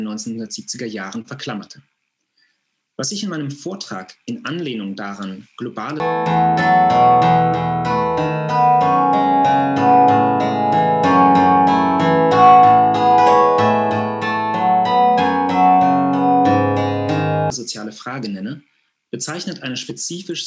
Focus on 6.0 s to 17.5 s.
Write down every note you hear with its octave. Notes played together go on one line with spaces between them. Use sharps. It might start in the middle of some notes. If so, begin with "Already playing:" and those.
Already playing: E3 A3 B3
E2
F#3 A4
B2
E2
E2
A3 B4
D#3
B3 B4
F#2 C#4
G#3
C#3
A2 B3
A2
G#3
E3
F#2 C#4
F#2
A3 E4
E3
A2 F#4
A2
B3 G#4
B4
G#3 C#5
A2 E5
A2
A3 A5
F#3
B3 B5
F#2 G#5
F#3 E5
C#3
B3
G#2
G#3
D#3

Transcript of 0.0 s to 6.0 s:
den 1970er Jahren verklammerte. Was ich in meinem Vortrag in Anlehnung daran globale